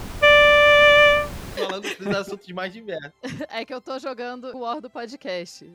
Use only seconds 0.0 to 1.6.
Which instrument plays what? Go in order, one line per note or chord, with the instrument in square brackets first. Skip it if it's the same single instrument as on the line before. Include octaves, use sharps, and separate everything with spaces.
[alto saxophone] D5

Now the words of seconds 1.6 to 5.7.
Falando dos assuntos mais diversos. É que eu tô jogando o War do podcast.